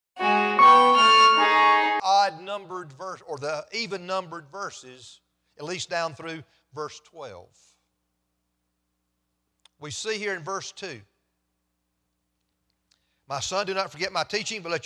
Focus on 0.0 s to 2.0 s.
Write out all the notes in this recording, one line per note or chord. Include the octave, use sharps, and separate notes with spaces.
G#3 F#4
B3 G5 C#6
A3 F6
D#4 G#4